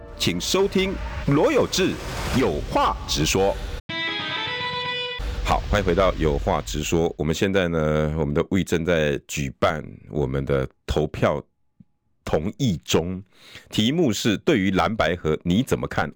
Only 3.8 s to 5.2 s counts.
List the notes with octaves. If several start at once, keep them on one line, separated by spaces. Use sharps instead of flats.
E4
G#4
D#4
E4
A4
B4
B4
B4
B4